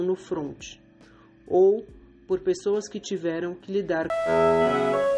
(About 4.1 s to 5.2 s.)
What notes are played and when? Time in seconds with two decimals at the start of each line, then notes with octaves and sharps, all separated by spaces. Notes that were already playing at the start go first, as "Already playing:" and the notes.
Already playing: E5
4.26 E2
4.59 C#3 F#3 B3
4.73 F#5
4.83 E5
4.94 C#5